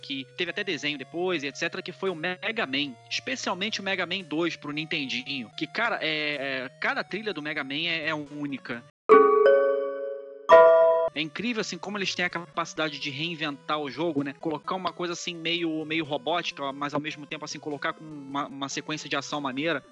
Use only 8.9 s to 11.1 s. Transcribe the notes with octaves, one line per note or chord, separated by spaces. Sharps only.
C#4 G#4 A4
C#5
B4 E5 B5 D6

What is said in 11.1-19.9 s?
É incrível, assim, como eles têm a capacidade de reinventar o jogo, né? Colocar uma coisa assim meio, meio robótica, mas ao mesmo tempo, assim, colocar com uma, uma sequência de ação maneira.